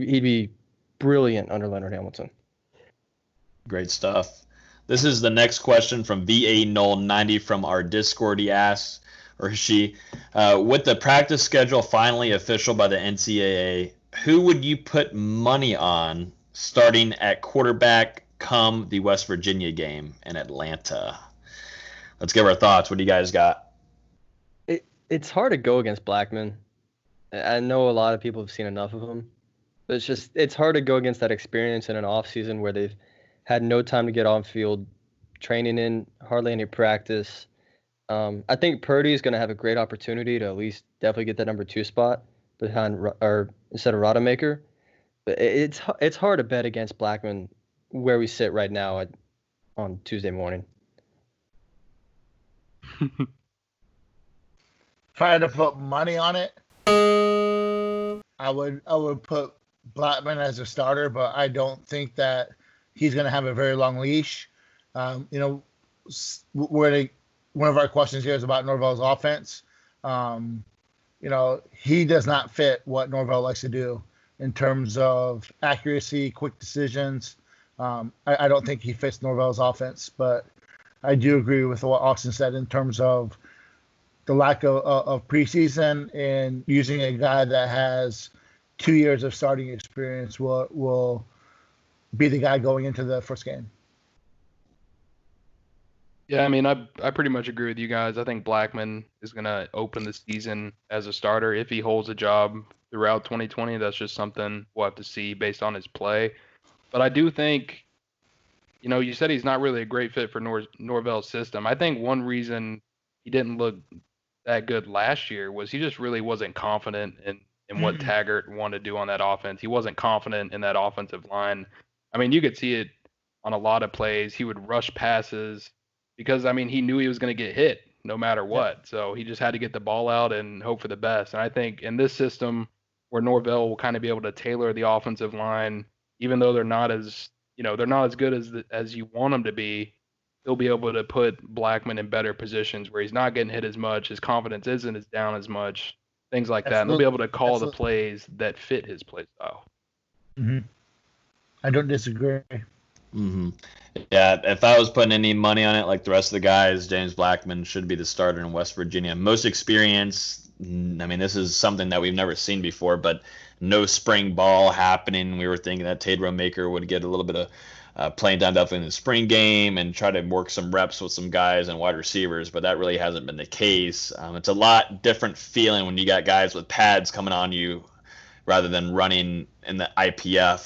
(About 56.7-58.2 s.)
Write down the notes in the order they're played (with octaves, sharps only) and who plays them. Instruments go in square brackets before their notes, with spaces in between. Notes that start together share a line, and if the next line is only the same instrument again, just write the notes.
[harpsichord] G#3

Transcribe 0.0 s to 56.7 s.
he'd be brilliant under Leonard Hamilton. Great stuff. This is the next question from VA Null 90 from our Discord. He asks, or she, uh, with the practice schedule finally official by the NCAA, who would you put money on starting at quarterback come the West Virginia game in Atlanta? Let's give our thoughts. What do you guys got? It, it's hard to go against Blackman. I know a lot of people have seen enough of him. But it's just it's hard to go against that experience in an off season where they've had no time to get on field, training in hardly any practice. Um, I think Purdy is going to have a great opportunity to at least definitely get that number two spot behind or instead of Rodemaker. But it's it's hard to bet against Blackman where we sit right now at, on Tuesday morning. if I had to put money on it,